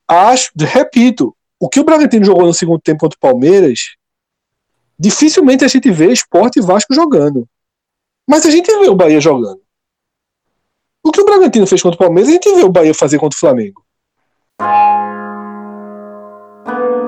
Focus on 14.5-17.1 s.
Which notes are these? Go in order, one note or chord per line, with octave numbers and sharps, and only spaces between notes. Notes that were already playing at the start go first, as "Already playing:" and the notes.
G#2 F4 F5 G#5
D3 A#3 B3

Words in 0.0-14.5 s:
Acho, repito, o que o Bragantino jogou no segundo tempo contra o Palmeiras, dificilmente a gente vê Sport e Vasco jogando. Mas a gente vê o Bahia jogando. O que o Bragantino fez contra o Palmeiras, a gente vê o Bahia fazer contra o Flamengo.